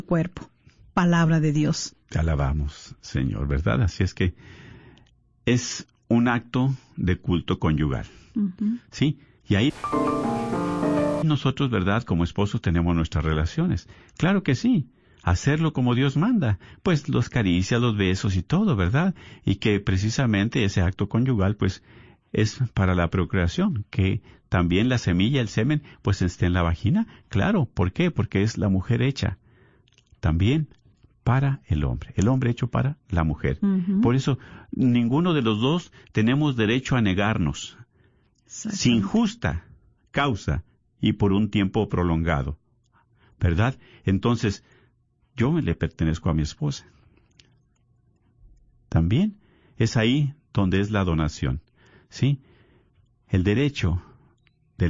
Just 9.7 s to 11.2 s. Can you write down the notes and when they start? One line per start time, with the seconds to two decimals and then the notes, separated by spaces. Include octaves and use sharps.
9.84 D6
9.92 C3 D#3 A3 D4 C6
10.07 D6
10.23 C2 A#2 A3
10.52 G2 D3 F3
10.82 G2 D3 F3 A3 D#5
10.97 D5